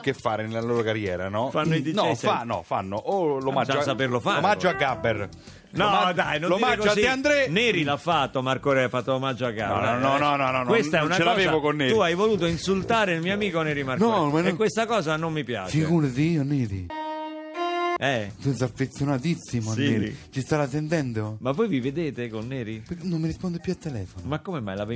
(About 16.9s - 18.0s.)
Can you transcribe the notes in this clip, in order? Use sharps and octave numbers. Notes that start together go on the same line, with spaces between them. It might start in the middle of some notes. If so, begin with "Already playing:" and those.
Already playing: D#4
F4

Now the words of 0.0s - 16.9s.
che fare nella loro carriera, no? Fanno i DJ No, set. fa, no, fanno o l'omaggio, a- saperlo fare, l'omaggio a. Gabber. No, L'oma- dai, non dire così. a De André. Neri l'ha fatto, Marco Re ha fatto omaggio a Carla. No, no, no, no, no, no, Questa non è una ce cosa- l'avevo con Neri. Tu hai voluto insultare il mio amico Neri Marco No, ma e non- questa cosa non mi piace. Figurati io, Neri.